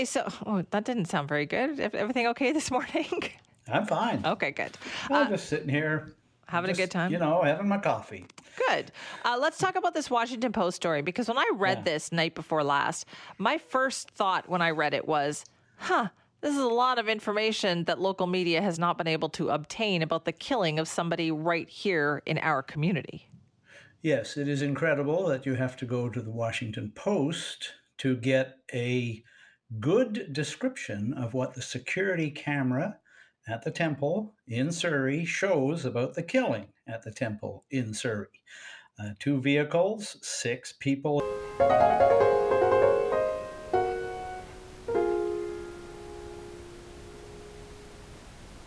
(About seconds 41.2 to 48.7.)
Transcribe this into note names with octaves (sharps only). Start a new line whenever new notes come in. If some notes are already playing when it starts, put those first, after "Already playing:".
Already playing: G#4 C5
C#5 F5
D#5 F#5
F5 G#5
D#5 F#5
C#5 F5
A#4 C#5
G#4 C5
G#4 C5
F#4 A#4
G#4 C5
A#4 C#5
C5 D#5
F#4 A#4
A#4
F4 G#4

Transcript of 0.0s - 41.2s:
so oh, that didn't sound very good. Everything okay this morning? I'm fine. Okay, good. I'm uh, just sitting here. Having just, a good time? You know, having my coffee. Good. Uh, let's talk about this Washington Post story because when I read yeah. this night before last, my first thought when I read it was, huh, this is a lot of information that local media has not been able to obtain about the killing of somebody right here in our community. Yes, it is incredible that you have to go to the Washington Post to get a good description of what the security camera at the temple in Surrey shows about the killing at the temple in Surrey. Uh, two vehicles, six people